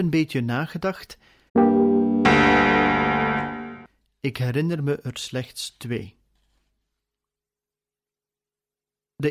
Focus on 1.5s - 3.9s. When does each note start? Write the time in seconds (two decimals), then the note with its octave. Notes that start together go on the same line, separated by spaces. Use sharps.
1.56 G2 A#3 G4
2.25 G1 D2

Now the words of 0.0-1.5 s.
een beetje nagedacht,